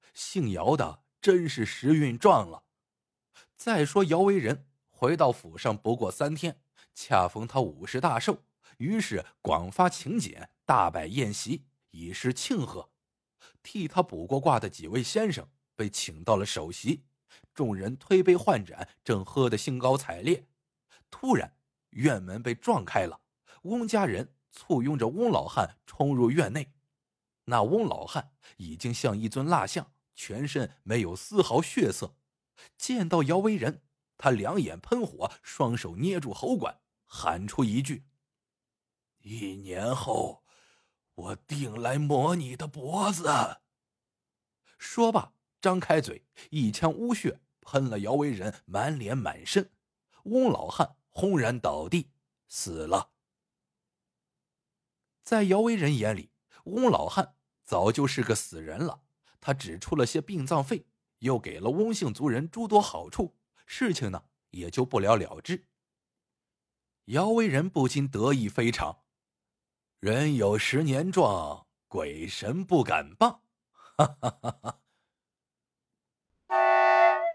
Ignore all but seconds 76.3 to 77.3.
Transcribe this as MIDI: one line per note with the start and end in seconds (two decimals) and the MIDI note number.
76.51 77.21 66
76.51 77.21 75
76.51 77.28 76
76.51 77.14 79
76.51 77.21 81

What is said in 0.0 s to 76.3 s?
姓姚的真是时运撞了。再说姚为仁回到府上不过三天，恰逢他五十大寿，于是广发请柬，大摆宴席，以示庆贺。替他卜过卦的几位先生被请到了首席，众人推杯换盏，正喝得兴高采烈。突然，院门被撞开了，翁家人簇拥着翁老汉冲入院内。那翁老汉已经像一尊蜡像。全身没有丝毫血色，见到姚为仁，他两眼喷火，双手捏住喉管，喊出一句：“一年后，我定来磨你的脖子。”说罢，张开嘴，一腔污血喷了姚为仁满脸满身，翁老汉轰然倒地，死了。在姚为仁眼里，翁老汉早就是个死人了，他只出了些殡葬费，又给了翁姓族人诸多好处，事情呢也就不了了之。姚威仁不禁得意非常，人有十年壮，鬼神不敢傍，哈哈哈哈！